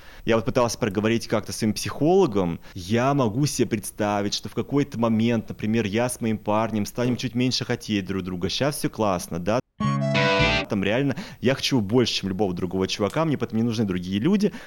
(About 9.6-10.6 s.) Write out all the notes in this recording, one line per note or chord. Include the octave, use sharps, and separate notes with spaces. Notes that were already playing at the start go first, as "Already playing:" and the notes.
C#3 G#3 C#6
E5
G2 B4
A#1 D#3 A3 D4 G4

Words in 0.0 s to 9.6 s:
я вот пытался проговорить как-то своим психологом, я могу себе представить, что в какой-то момент, например, я с моим парнем станем чуть меньше хотеть друг друга, сейчас все классно, да,